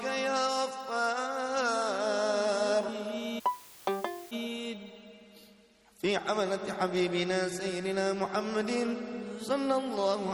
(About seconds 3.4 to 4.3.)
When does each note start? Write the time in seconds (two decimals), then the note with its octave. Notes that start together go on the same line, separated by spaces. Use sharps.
3.46 B5
3.87 G3
4.04 F4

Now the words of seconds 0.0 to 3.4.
يا غفار.